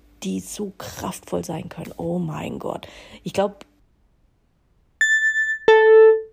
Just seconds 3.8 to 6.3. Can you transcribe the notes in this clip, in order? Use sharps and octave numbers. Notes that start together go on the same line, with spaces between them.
A6
A4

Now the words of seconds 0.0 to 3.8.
die so kraftvoll sein können. Oh mein Gott. Ich glaube,